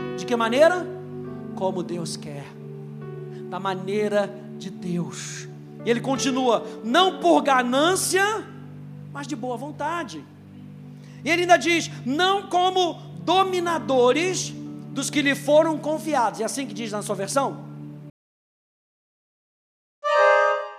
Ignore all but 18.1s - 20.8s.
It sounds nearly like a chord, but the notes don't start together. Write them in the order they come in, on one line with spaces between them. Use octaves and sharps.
D5 D#5 A#5 C5 G#4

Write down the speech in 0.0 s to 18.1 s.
De que maneira? Como Deus quer. Da maneira de Deus. E ele continua: não por ganância, mas de boa vontade. E ele ainda diz: não como dominadores dos que lhe foram confiados. É assim que diz na sua versão?